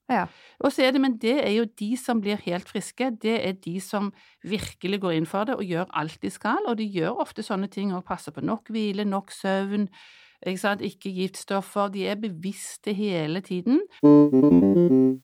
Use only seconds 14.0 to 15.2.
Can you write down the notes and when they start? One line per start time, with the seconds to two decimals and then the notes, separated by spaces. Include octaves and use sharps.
14.04 D3
14.32 C3
14.42 D3
14.50 F2
14.61 G2
14.75 F3
14.89 C3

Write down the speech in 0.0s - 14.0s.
Ja. Og så er det, men det er jo de som blir helt friske, det er de som virkelig går inn for det og gjør alt de skal, og de gjør ofte sånne ting og passer på nok hvile, nok søvn, ikke sant, ikke giftstoffer, de er bevisste hele tiden,